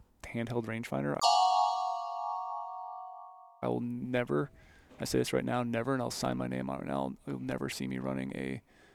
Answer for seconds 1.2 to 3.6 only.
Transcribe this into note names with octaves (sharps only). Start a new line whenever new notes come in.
F5 F#5 G#5 A#5 C#6 D6